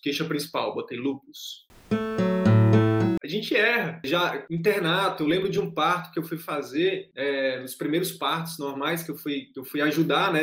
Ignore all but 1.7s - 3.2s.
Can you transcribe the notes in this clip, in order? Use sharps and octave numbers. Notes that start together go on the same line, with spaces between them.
A3
F#3
A2
A3
F#3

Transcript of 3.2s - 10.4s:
A gente erra. Já internato, eu lembro de um parto que eu fui fazer, é, nos primeiros partos normais que eu fui, eu fui ajudar, né?